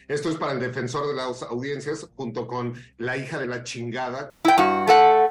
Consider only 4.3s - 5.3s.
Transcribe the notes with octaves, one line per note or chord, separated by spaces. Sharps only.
E4 G5
G2 F#4
A3 A4 F#5